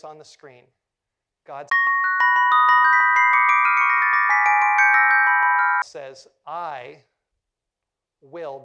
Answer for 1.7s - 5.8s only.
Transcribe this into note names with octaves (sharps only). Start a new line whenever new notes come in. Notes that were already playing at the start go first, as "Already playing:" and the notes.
C#6 A#6
C#6
F#6
B5 A#6
B5
D#6
B5 A#6
G6
B6
B5
B5 C7
D6 C#7
D6 D7
F6 D#7
C#6 C#7
A#6
C#6 A6
D6 A#6
G#5 B6
G#5 D7
C6 D7
G6 C#7
E6 A#6
G6
B5
B5
F6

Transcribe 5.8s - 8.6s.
says, I will